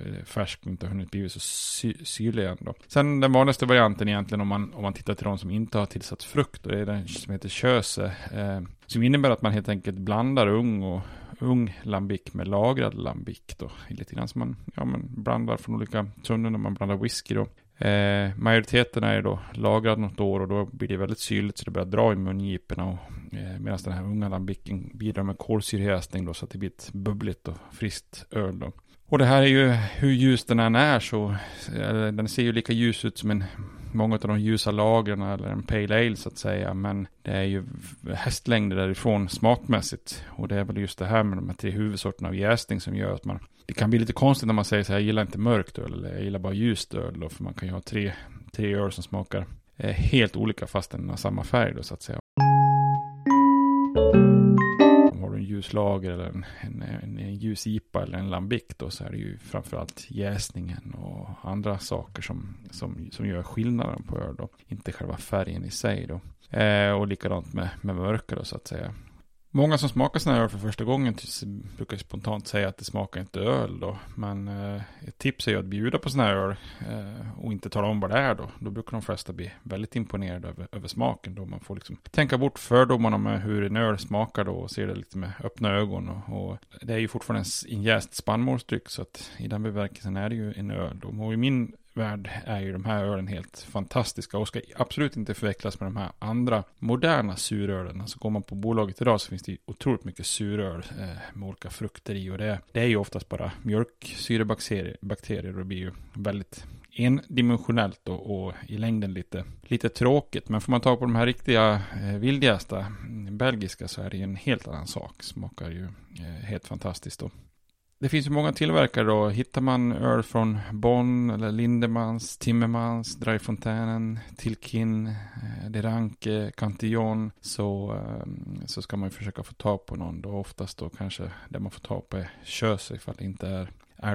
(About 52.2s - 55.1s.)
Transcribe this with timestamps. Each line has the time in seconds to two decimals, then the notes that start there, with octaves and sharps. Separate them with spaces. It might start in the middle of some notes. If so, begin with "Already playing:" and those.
52.37 C#3 G#5
53.26 C#4 B5
53.95 D2 A4 C#5
54.13 C3 G3 A#3 G4
54.58 C6 A#6
54.79 C#4 D4 G4 D5 D#5 A5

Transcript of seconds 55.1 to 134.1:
Om har du en ljus lager eller en, en, en, en ljus IPA eller en lambic då så är det ju framförallt jäsningen och andra saker som, som, som gör skillnaden på öl då. Inte själva färgen i sig då. Eh, och likadant med, med mörka då så att säga. Många som smakar sådana här öl för första gången brukar spontant säga att det smakar inte öl då. Men eh, ett tips är ju att bjuda på sådana här öl eh, och inte tala om vad det är då. Då brukar de flesta bli väldigt imponerade över, över smaken då. Man får liksom tänka bort fördomarna med hur en öl smakar då och se det lite med öppna ögon. Och, och det är ju fortfarande en injäst spannmålsdryck så att i den bemärkelsen är det ju en öl då. Och i min värld är ju de här ölen helt fantastiska och ska absolut inte förväxlas med de här andra moderna surölen. Alltså går man på bolaget idag så finns det otroligt mycket suröl eh, med olika frukter i och det, det är ju oftast bara mjölksyrebakterier och det blir ju väldigt endimensionellt och, och, i längden lite, lite tråkigt. Men får man ta på de här riktiga eh, vildgästa, mm, belgiska, så är det ju en helt annan sak. Smakar ju eh, helt fantastiskt då. Det finns ju många tillverkare då. Hittar man öl från Bonn eller Lindemans, Timmermans, Dryfontänen, Tilkin, eh, Deranke, Cantillon så, eh, så ska man ju försöka få tag på någon då. Oftast då kanske det man får tag på är kös ifall det inte är, är